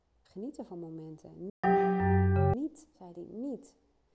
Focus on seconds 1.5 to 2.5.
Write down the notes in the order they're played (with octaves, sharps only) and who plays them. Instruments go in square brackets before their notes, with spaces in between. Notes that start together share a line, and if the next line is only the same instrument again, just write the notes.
[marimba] F#3 [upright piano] G4
[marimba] F#2
C#3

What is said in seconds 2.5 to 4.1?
Niet, zei hij, niet.